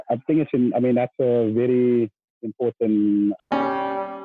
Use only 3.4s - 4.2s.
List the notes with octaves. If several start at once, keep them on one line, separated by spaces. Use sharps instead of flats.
G3 C#4